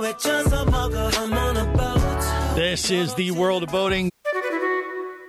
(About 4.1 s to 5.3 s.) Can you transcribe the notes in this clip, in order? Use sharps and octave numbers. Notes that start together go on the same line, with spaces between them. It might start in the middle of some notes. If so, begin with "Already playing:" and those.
D5
F#4
B4
E4
F#4